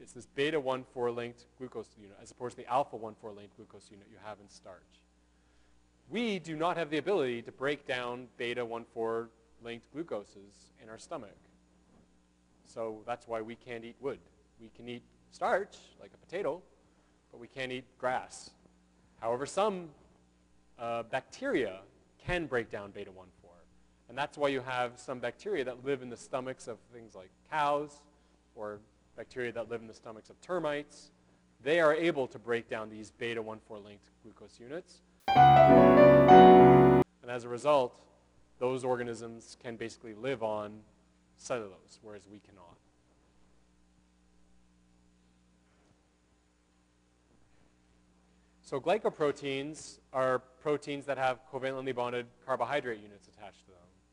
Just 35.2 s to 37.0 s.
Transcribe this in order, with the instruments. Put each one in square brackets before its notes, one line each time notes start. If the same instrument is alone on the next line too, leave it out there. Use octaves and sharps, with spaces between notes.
[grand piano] G5
C#2 F#5
E5
C#3 F#3 B3 D4
C#5
C#2 D5
C#3 F#3 B3 D4 F#5
C#2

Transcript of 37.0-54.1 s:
And as a result, those organisms can basically live on cellulose, whereas we cannot. So glycoproteins are proteins that have covalently bonded carbohydrate units attached to them.